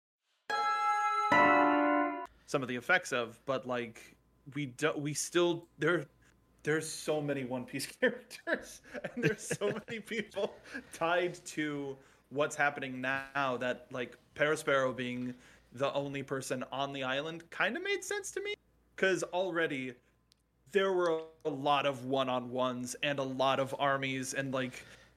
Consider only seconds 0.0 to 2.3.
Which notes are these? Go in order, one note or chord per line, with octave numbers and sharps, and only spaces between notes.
G#4 G#5 E6
D4 F4 F#4 B5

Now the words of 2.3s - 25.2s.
some of the effects of. But like we do we still there there's so many One Piece characters and there's so many people tied to what's happening now that like Perospero being the only person on the island kind of made sense to me because already there were a lot of one-on-ones and a lot of armies and like